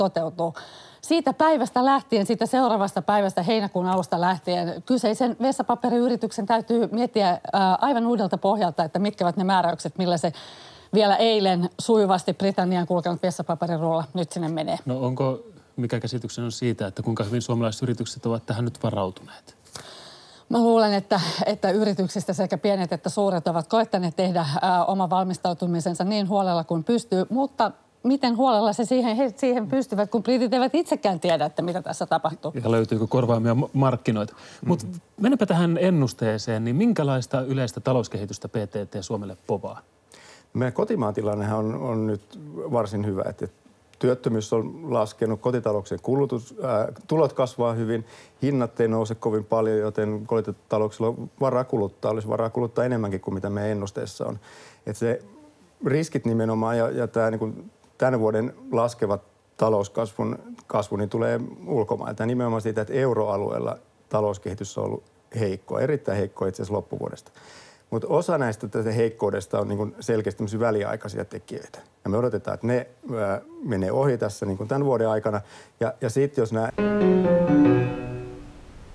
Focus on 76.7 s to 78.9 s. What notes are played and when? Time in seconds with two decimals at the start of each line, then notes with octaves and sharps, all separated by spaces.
76.78 G#3
77.01 F#3
77.24 F3
77.47 D3
77.65 B2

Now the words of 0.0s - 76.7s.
toteutuu, siitä päivästä lähtien, siitä seuraavasta päivästä heinäkuun alusta lähtien, kyseisen vessapaperiyrityksen täytyy miettiä aivan uudelta pohjalta, että mitkä ovat ne määräykset, millä se vielä eilen sujuvasti Britannian kulkenut vessapaperirulla nyt sinne menee. No onko mikä käsityksen on siitä, että kuinka hyvin suomalaiset yritykset ovat tähän nyt varautuneet? Mä luulen, että, että yrityksistä sekä pienet että suuret ovat koettaneet tehdä ää, oma valmistautumisensa niin huolella kuin pystyy, mutta miten huolella se siihen, he siihen pystyvät, kun britit eivät itsekään tiedä, että mitä tässä tapahtuu. Ja löytyykö korvaamia markkinoita. Mm-hmm. Mutta mennäpä tähän ennusteeseen, niin minkälaista yleistä talouskehitystä PTT Suomelle povaa? Meidän kotimaan tilannehan on, on nyt varsin hyvä, että työttömyys on laskenut, kotitalouksien kulutus, ää, tulot kasvaa hyvin, hinnat ei nouse kovin paljon, joten kotitalouksilla on varaa kuluttaa, olisi varaa kuluttaa enemmänkin kuin mitä meidän ennusteessa on. Et se riskit nimenomaan ja, ja tämä niin tämän vuoden laskevat talouskasvun kasvu, niin tulee ulkomailta. Nimenomaan siitä, että euroalueella talouskehitys on ollut heikkoa, erittäin heikkoa itse asiassa loppuvuodesta. Mutta osa näistä tästä heikkoudesta on niin selkeästi väliaikaisia tekijöitä. Ja me odotetaan, että ne ää, menee ohi tässä niin tämän vuoden aikana. Ja, ja sitten jos nämä